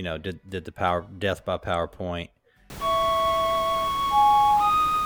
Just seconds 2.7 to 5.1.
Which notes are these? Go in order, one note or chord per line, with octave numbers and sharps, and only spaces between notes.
E5 C#6
G#5
D#6